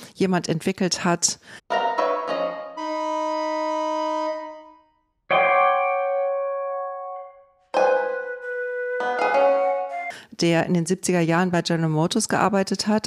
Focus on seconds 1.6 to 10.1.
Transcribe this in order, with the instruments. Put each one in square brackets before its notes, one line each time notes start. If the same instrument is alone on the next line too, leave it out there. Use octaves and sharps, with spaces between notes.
[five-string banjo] B3 A#4 F5 A5 A#5
B4 C#5 E5 F5 G5
F3 C#4 D#5
[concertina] D#4 B5
[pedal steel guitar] C#5 F#5 G5 C6 D6
[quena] B4 [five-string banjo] C5 G#5
[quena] B4
[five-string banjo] B3
G#4 F5
[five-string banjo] C#4 [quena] F#5
[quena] F5